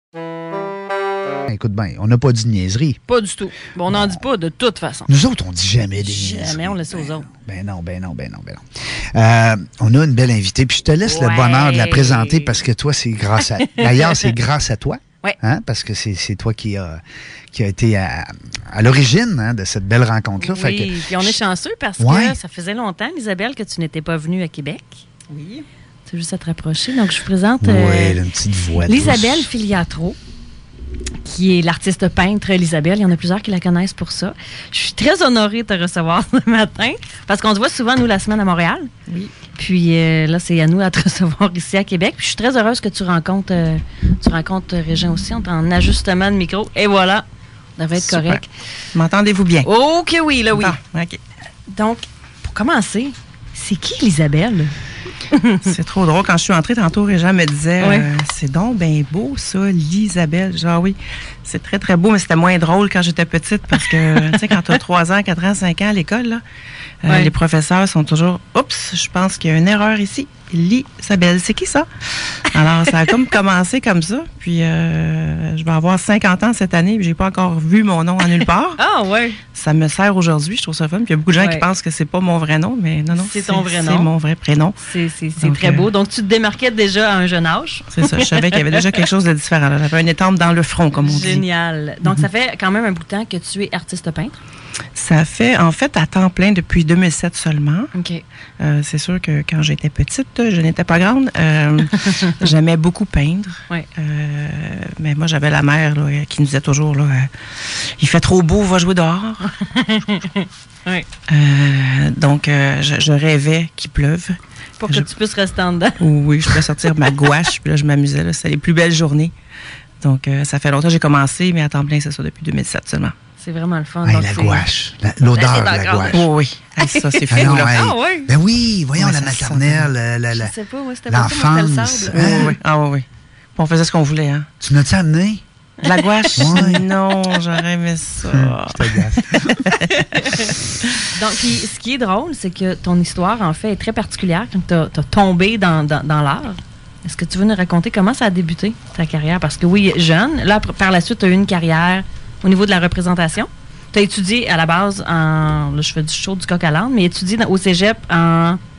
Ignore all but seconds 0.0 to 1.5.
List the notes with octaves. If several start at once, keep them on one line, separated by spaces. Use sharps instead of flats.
E3
G3
G3
C#3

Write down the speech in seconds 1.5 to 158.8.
Écoute bien, on n'a pas dit de niaiserie. Pas du tout. Bon, on n'en dit pas de toute façon. Nous autres, on dit jamais des Jamais, niaiseries. on laisse aux autres. Ben non, ben non, ben non, ben non. Euh, on a une belle invitée, puis je te laisse le bonheur de la présenter parce que toi, c'est grâce à... D'ailleurs, c'est grâce à toi. Ouais. Hein, parce que c'est c'est toi qui a, qui a été à, à l'origine hein, de cette belle rencontre-là. Fait que- Oui, puis on est chanceux parce Ouais. que ça faisait longtemps, Isabelle, que tu n'étais pas venue à Québec. Oui. C'est juste à te rapprocher. Donc, je vous présente Ouais, euh, petite voix douce. l'Isabelle Filiatro, qui est l'artiste peintre Elisabelle. Il y en a plusieurs qui la connaissent pour ça. Je suis très honorée de te recevoir ce matin parce qu'on se voit souvent, nous, la semaine à Montréal. Oui. Puis euh, là, c'est à nous à te recevoir ici à Québec. Puis je suis très heureuse que tu rencontres, euh, tu rencontres Régent aussi. On est en ajustement de micro. Et voilà, ça devrait être Super. correct. M'entendez-vous bien? Oh que oui, là oui. Bon, OK. Donc, pour commencer, c'est qui Elisabelle? C'est trop drôle. Quand je suis entrée tantôt, Régent me disait Ouais. euh, C'est donc bien beau, ça, l'Isabelle. Genre, oui, c'est très, très beau, mais c'était moins drôle quand j'étais petite parce que, tu sais, quand tu as 3 ans, 4 ans, 5 ans à l'école, là, euh, Ouais. les professeurs sont toujours Oups, je pense qu'il y a une erreur ici. L'Isabelle, c'est qui ça? Alors, ça a comme commencé comme ça. Puis, euh, je vais avoir 50 ans cette année, puis j'ai pas encore vu mon nom en nulle part. Ah ouais. Ça me sert aujourd'hui, je trouve ça fun. Puis il y a beaucoup de gens Ouais. qui pensent que c'est pas mon vrai nom, mais non, non. C'est ton vrai nom. C'est mon vrai prénom. C'est très euh, beau. Donc, tu te démarquais déjà à un jeune âge. C'est ça. Je savais qu'il y avait déjà quelque chose de différent. J'avais une étampe dans le front, comme on dit. Génial. Donc, ça fait quand même un bout de temps que tu es artiste peintre? Ça fait, en fait, à temps plein depuis 2007 seulement. Euh, c'est sûr que quand j'étais petite, je n'étais pas grande. euh, J'aimais beaucoup peindre. Ouais. Euh, mais moi, j'avais la mère là, qui nous disait toujours là, il fait trop beau, va jouer dehors. Donc, je, je rêvais qu'il pleuve. Pour que Je- tu puisses rester en dedans. Oui, je pouvais sortir ma gouache, puis là, je m'amusais. C'était les plus belles journées. Donc, euh, ça fait longtemps que j'ai commencé, mais à temps plein, c'est ça, depuis 2007 seulement. C'est vraiment le fun. Hey, Donc, la gouache, la- l'odeur de la gouache. Oh oui, Hey, ça, c'est Ah fou, non, là. hey. Ah ouais? Ben oui, voyons Ouais, la maternelle, la- la- la- Je sais pas, moi, c'était pas le sable. Oui, Hein? oui, oui. Ah oui, oui. Puis on faisait ce qu'on voulait, hein. Tu m'as-tu amené? De La gouache? Ouais. Non, j'aurais aimé ça. Je te gasse. Donc, puis, ce qui est drôle, c'est que ton histoire, en fait, est très particulière quand tu as, tombé dans, dans, dans l'art. Est-ce que tu veux nous raconter comment ça a débuté, ta carrière? Parce que oui, jeune, là, par- la suite, tu as eu une carrière au niveau de la représentation. Tu as étudié à la base en. Là, je fais du show du coq à l'âne, mais étudié dans- au cégep en